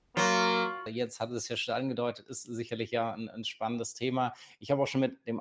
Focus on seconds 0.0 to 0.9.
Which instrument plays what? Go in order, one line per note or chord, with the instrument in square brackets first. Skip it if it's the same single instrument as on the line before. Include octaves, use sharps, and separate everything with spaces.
[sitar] F#3 [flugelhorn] A#3 [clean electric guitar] F4